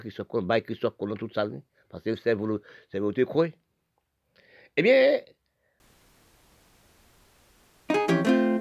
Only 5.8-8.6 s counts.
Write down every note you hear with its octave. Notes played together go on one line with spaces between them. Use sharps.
D#4 G#4
F2 E3 C#4 G4 C#5
A3 C4 F4